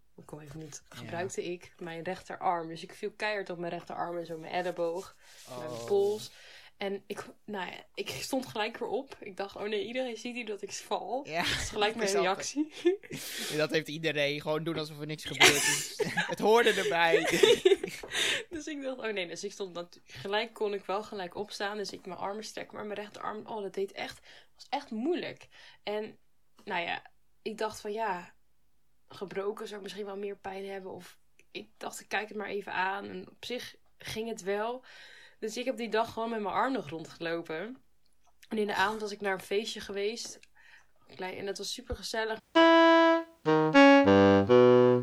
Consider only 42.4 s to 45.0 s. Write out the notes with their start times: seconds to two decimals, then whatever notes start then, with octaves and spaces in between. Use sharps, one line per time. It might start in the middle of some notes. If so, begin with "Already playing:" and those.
42.56 E4
43.47 D#3
43.75 C#4
44.06 G2
44.49 B2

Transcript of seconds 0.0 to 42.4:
ik kom even niet. Gebruikte ik mijn rechterarm. Dus ik viel keihard op mijn rechterarm en zo mijn elleboog. Mijn Oh. pols. En ik, nou ja, ik stond gelijk weer op. Ik dacht, oh nee, iedereen ziet hier dat ik val. Ja, Dat is gelijk mijn reactie. dat heeft iedereen. Gewoon doen alsof er niks gebeurd is. het hoorde erbij. dus ik dacht, oh nee, dus ik stond dat gelijk kon ik wel gelijk opstaan. Dus ik mijn armen strek, maar mijn rechterarm, oh, dat deed echt, was echt moeilijk. En nou ja, ik dacht van ja, gebroken zou ik misschien wel meer pijn hebben. Of ik dacht, ik kijk het maar even aan. En op zich ging het wel. Dus ik heb die dag gewoon met mijn arm nog rondgelopen. En in de avond was ik naar een feestje geweest. En dat was super gezellig.